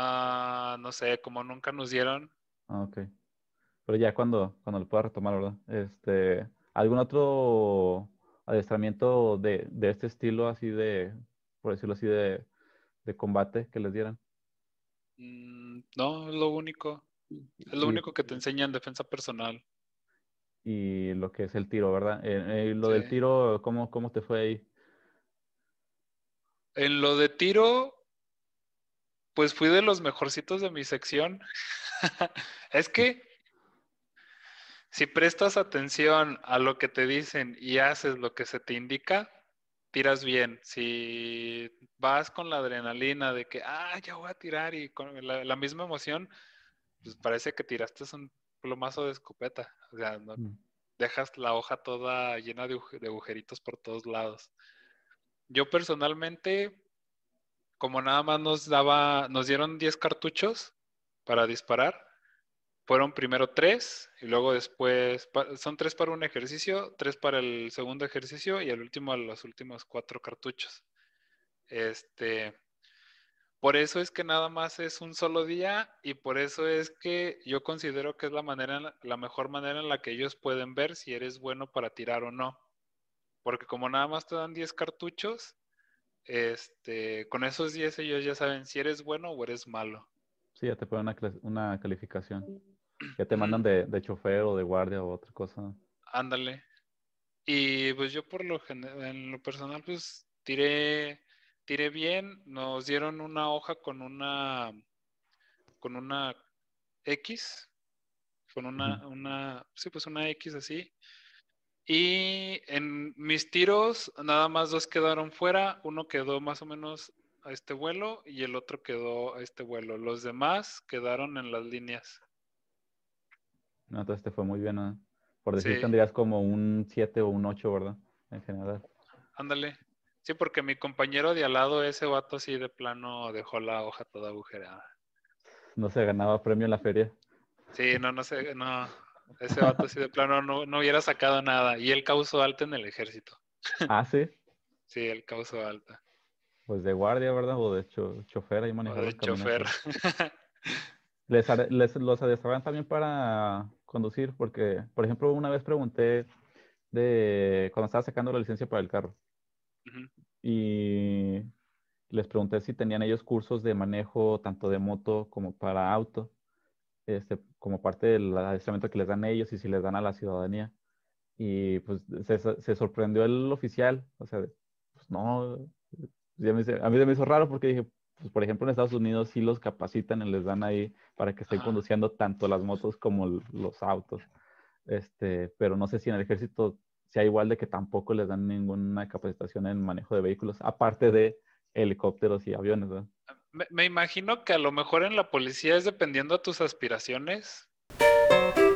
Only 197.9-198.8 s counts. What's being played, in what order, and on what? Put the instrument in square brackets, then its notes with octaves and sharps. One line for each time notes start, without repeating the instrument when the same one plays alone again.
[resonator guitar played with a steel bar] A#4 [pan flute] D5
[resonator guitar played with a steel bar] F#3 C5
[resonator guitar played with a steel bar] E4 [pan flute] G4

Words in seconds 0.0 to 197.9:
Ah, no sé, como nunca nos dieron. Ah, ok. Pero ya cuando, cuando lo pueda retomar, ¿verdad? Este, ¿Algún otro adiestramiento de, de este estilo, así de, por decirlo así, de, de combate que les dieran? Mm, no, es lo único. Es lo único que te enseñan defensa personal. Y lo que es el tiro, ¿verdad? Eh, eh, lo del tiro, ¿cómo, ¿cómo te fue ahí? En lo de tiro, pues fui de los mejorcitos de mi sección. es que si prestas atención a lo que te dicen y haces lo que se te indica, tiras bien. Si vas con la adrenalina de que, ah, ya voy a tirar y con la, misma emoción, pues parece que tiraste un plomazo de escopeta. O sea, no, mm. dejas la hoja toda llena de, de, agujeritos por todos lados. Yo personalmente, como nada más nos daba, nos dieron 10 cartuchos para disparar, fueron primero tres y luego después, son tres para un ejercicio, tres para el segundo ejercicio y el último los últimos cuatro cartuchos. Este, por eso es que nada más es un solo día y por eso es que yo considero que es la manera, la mejor manera en la que ellos pueden ver si eres bueno para tirar o no. Porque como nada más te dan 10 cartuchos, este, con esos 10 ellos ya saben si eres bueno o eres malo. Sí, ya te ponen una, una calificación. Ya te mandan de, de, chofer o de guardia o otra cosa. Ándale. Y pues yo por lo general, en lo personal, pues tiré, tiré bien. Nos dieron una hoja con una con una X. Con una, una, sí, pues una X así. Y en mis tiros, nada más dos quedaron fuera. Uno quedó más o menos a este vuelo y el otro quedó a este vuelo. Los demás quedaron en las líneas. No, entonces te fue muy bien, ¿no? Por decir, tendrías como un 7 o un 8, ¿verdad? En general. Ándale. Sí, porque mi compañero de al lado, ese vato así de plano dejó la hoja toda agujerada. No se ganaba premio en la feria. Sí, no, no sé, no. Ese vato así de plano no, no hubiera sacado nada. Y él causó alta en el ejército. Ah, sí. Sí, él causó alta. Pues de guardia, ¿verdad? O de chofer ahí manejando. de chofer. Les, les, los adiestraban también para conducir, porque, por ejemplo, una vez pregunté de cuando estaba sacando la licencia para el carro y les pregunté si tenían ellos cursos de manejo tanto de moto como para auto, este, como parte del adiestramiento que les dan ellos y si les dan a la ciudadanía. Y pues se, se sorprendió el oficial, o sea, pues no, a mí se me hizo raro porque dije, pues, por ejemplo, en Estados Unidos sí los capacitan y les dan ahí para que estén conduciendo tanto las motos como los autos. Este, pero no sé si en el ejército sea igual de que tampoco les dan ninguna capacitación en manejo de vehículos, aparte de helicópteros y aviones. Me, me, imagino que a lo mejor en la policía es dependiendo de tus aspiraciones.